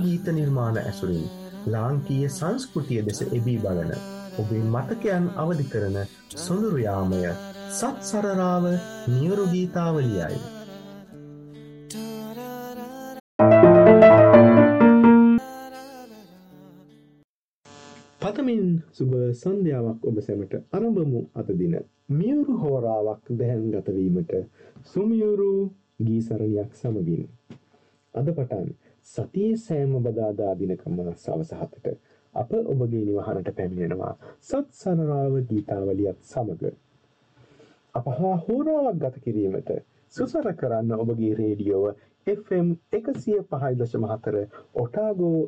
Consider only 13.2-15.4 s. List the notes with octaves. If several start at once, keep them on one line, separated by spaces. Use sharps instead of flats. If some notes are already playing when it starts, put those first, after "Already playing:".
A2 D#5
E5
F3 D#5
D#5
A3 E5
E5
A2
D#5
A#2 D5
D4
A#3
A#3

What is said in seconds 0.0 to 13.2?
ගීත නිර්මාණ ඇසුරින් ලාංකීය සංස්කෘතිය දෙස එබී බලන ඔබේ මතකයන් අවධි කරන සොඳුරුයාමය සත් සරරාව නියරු ගීතාවලියයි.